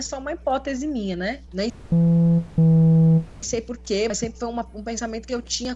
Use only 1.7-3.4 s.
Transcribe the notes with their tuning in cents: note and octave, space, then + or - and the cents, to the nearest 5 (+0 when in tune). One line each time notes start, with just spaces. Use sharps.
E3 +35
E3 -25